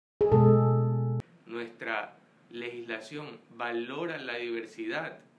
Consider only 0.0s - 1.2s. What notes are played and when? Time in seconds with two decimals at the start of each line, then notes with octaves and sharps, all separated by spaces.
0.21 G#4
0.32 B2 G#3 A4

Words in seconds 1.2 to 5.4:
nuestra legislación valora la diversidad